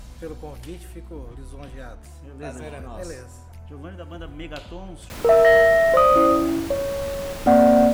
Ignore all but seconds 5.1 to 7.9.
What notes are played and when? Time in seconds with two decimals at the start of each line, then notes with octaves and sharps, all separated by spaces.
5.25 A#4 E5
5.45 E5 A#6
5.94 C5 D5 D#6
6.15 C#4 E4
6.70 C#5
7.46 A#3 C4 D5 F#5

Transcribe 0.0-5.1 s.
pelo convite, fico lisonjeado. Beleza. Prazer é nosso. Beleza. Giovanni da banda Megatons.